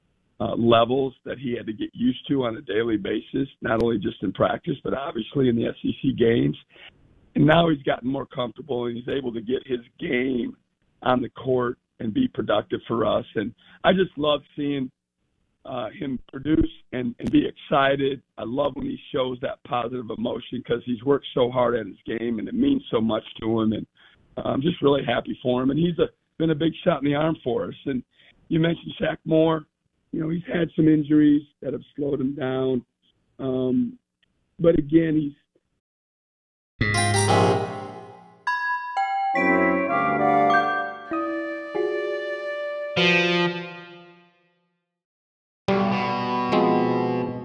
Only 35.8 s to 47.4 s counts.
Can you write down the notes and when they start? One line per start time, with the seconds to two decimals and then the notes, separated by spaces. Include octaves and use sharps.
36.81 G#2
36.94 F4 G5
37.14 G4 A#5 D6
37.28 A#1 C3 G#3
38.47 B5 G#6
38.97 G5
39.35 F#2 C4 E4 C#5 B6 D7
39.89 D2 G2 F5 G5 C#6 D6
40.19 D5 F5 F#5
40.50 D6 G6
41.11 E4 D5 D#6
41.75 F4 F#4 G#4
42.97 F3 F#4 B4
45.68 B1 G3
45.92 B2
46.52 F3 G#3 C4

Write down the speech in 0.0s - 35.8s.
uh, levels that he had to get used to on a daily basis, not only just in practice, but obviously in the SEC games. And now he's gotten more comfortable and he's able to get his game on the court and be productive for us. And I just love seeing uh, him produce and, and be excited. I love when he shows that positive emotion because he's worked so hard at his game and it means so much to him. And uh, I'm just really happy for him. And he's a, been a big shot in the arm for us. And you mentioned Shaq Moore you know, he's had some injuries that have slowed him down. Um, but again, he's